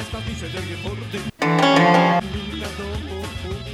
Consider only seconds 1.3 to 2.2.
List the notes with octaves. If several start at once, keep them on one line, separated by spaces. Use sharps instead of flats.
D3 E3
G3 C#4
D3 F3
G3 C#4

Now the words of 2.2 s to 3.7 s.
mia dom oh, oh,